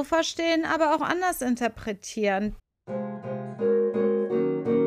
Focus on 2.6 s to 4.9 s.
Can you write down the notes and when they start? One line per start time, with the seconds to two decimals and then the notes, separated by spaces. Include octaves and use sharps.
2.87 C3 F3 G#3
3.23 C3 F3 G#3
3.59 G#3 C4 F#4 A#4 C#5
3.94 G#3 C4 F#4 A#4 C#5
4.30 D#3 F#3 A#3 C#4 F#4
4.65 D#3 F#3 A#3 C#4 F#4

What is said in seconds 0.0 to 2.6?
verstehen, aber auch anders interpretieren.